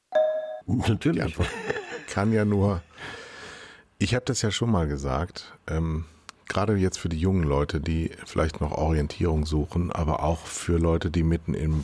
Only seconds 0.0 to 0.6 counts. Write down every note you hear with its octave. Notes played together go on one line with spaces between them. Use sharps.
D#5 F#5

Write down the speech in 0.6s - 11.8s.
Natürlich. Die Antwort kann ja nur, ich habe das ja schon mal gesagt, ähm, gerade jetzt für die jungen Leute, die vielleicht noch Orientierung suchen, aber auch für Leute, die mitten im